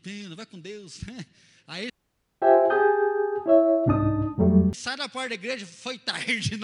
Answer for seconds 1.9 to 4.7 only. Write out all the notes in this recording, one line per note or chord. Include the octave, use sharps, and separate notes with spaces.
F4 G4 C5 E5 G5 G#5
G4 G#4 G#5 A5 D#6 G6
E4 C#5 E5
C2 G#2 D4 D#4 A5 D#6
F2 F#3 G3 A3